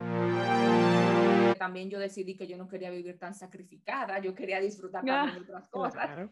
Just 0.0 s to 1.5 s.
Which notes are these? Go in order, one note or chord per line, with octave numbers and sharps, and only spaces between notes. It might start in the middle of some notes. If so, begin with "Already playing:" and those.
Already playing: A#2 F3
A#2 G3 G5
A#2 F3 A5
A#2 G3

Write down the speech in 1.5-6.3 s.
también yo decidí que yo no quería vivir tan sacrificada, yo quería disfrutar también de otras cosas.